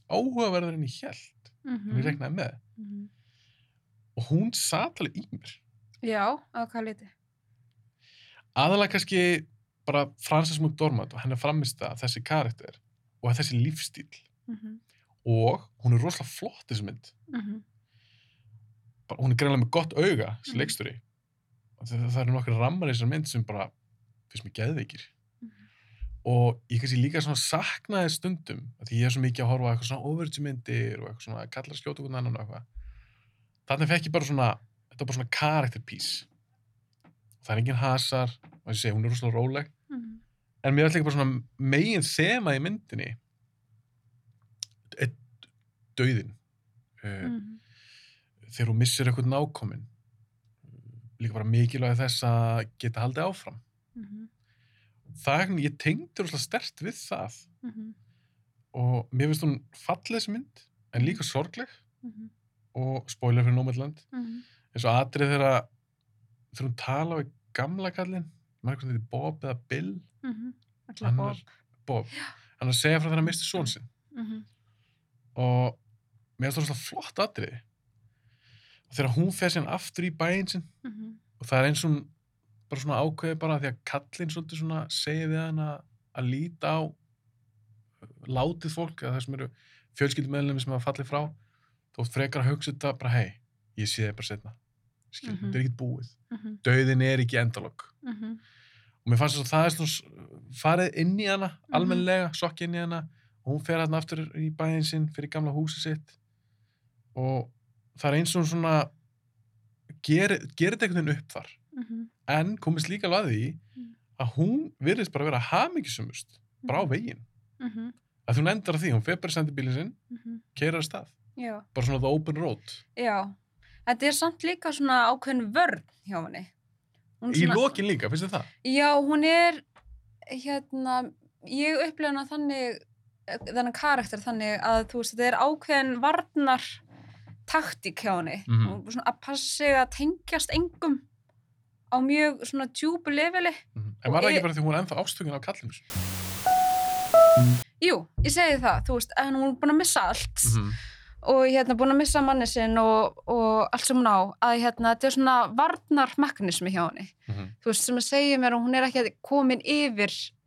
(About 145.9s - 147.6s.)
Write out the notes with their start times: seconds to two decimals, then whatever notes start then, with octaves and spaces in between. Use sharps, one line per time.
145.95 F#2
146.46 F#5
147.14 E5
147.37 B2